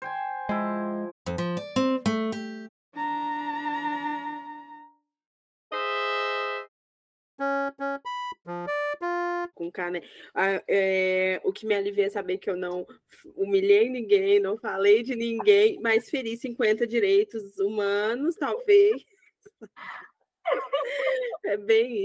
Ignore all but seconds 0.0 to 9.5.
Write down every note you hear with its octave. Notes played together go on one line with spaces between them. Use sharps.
C5 G5 G#5
F3 G#3 E4
F2
F3
D5
C4
A3
G4
D4 A#5
G#4 C5 D#5 E5
C#4
C#4
B5
F3
D5
F4